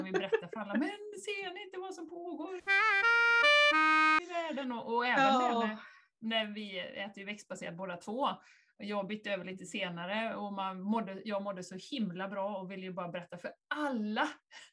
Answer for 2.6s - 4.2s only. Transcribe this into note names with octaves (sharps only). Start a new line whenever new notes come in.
G4
A4
G4
A#4
D5
D#4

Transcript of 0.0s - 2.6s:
vill berätta för alla, men ser ni inte vad som pågår